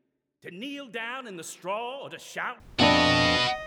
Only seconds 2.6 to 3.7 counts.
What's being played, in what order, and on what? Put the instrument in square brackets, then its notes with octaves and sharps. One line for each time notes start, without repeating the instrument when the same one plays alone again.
[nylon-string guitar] F2 D4 F#5 [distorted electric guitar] F#4 B4 [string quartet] D#5